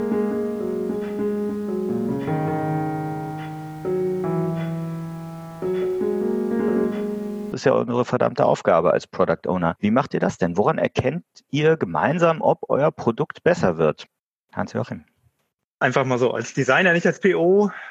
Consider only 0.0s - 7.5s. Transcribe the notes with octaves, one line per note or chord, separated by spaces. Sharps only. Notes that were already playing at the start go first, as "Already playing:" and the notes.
Already playing: G#3 A#3
G#3
G#3
F#3
G#3
G#3
G#3
F#3
A#2
C#3
D#3
D#3
F#3
E3
F#3
F#3
G#3
A#3
A#3
G#3
F#3
G#3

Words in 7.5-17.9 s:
ist ja unsere verdammte Aufgabe als Product Owner. Wie macht ihr das denn? Woran erkennt ihr gemeinsam, ob euer Produkt besser wird? Hans-Joachim. Einfach mal so als Designer, nicht als PO,